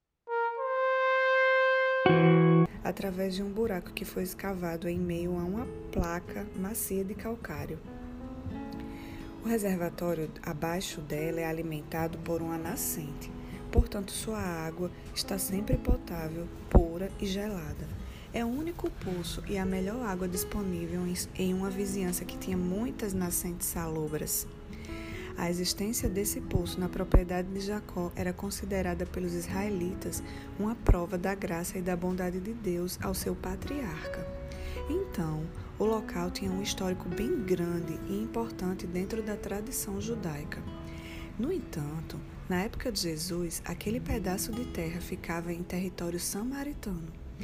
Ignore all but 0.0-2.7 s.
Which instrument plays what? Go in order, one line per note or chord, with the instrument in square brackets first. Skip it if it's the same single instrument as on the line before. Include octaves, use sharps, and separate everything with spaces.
[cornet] A#4
C5
[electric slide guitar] E3 F#4